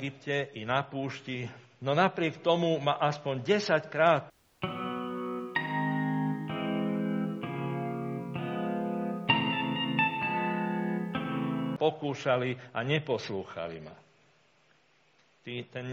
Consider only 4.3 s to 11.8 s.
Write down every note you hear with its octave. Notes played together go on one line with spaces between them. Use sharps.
F#3 B3
D#3 G#3 C4 A#5
E3 G#3 C4
C#3 F3 A#3
F3 G#3 B3
C#3 E3 A3 C4 A#5
A5
A#5
A5
F3 G#3 B3 A5
C#3 E3 A3 C4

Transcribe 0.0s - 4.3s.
Egypte i na púšti, no napriek tomu ma aspoň 10 krát